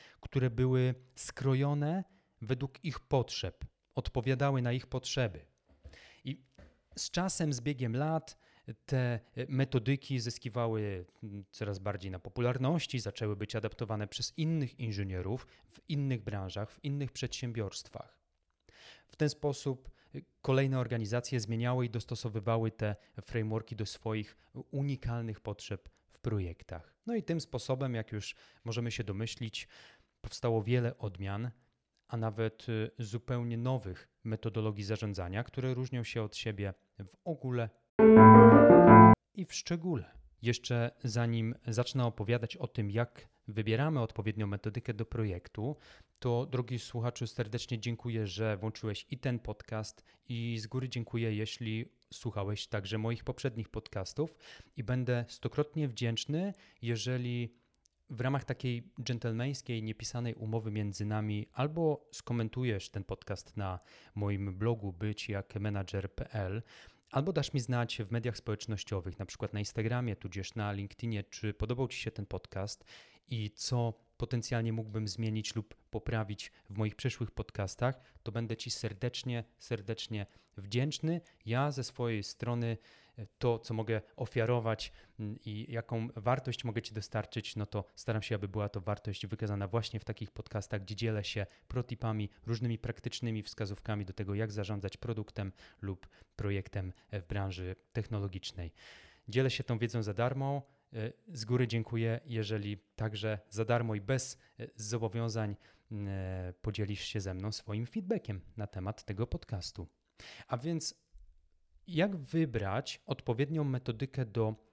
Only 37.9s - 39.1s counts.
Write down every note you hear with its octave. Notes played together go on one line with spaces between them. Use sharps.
A3
A2
A#3
D4
F3
A2